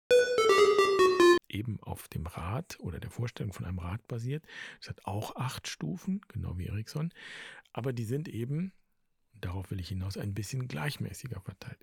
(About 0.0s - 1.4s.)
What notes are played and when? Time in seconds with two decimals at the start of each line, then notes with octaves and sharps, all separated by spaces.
0.11 B4
0.38 A4
0.49 G4
0.58 G#4
0.79 G4
0.99 F#4
1.20 F4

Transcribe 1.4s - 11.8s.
eben auf dem Rad oder der Vorstellung von einem Rad basiert. Es hat auch acht Stufen, genau wie Erikson, aber die sind eben, darauf will ich hinaus, ein bisschen gleichmäßiger verteilt.